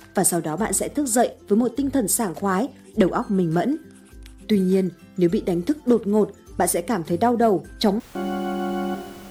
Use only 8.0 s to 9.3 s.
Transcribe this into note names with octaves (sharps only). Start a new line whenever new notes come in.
G3 C#4 F4 F#5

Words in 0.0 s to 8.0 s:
và sau đó bạn sẽ thức dậy với một tinh thần sảng khoái, đầu óc minh mẫn. Tuy nhiên, nếu bị đánh thức đột ngột, bạn sẽ cảm thấy đau đầu, chóng